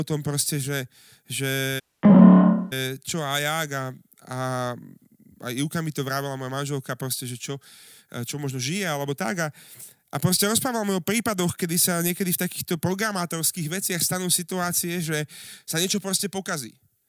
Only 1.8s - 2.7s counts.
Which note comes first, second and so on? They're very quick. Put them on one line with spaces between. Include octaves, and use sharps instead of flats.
G#3 F#3 B3 A3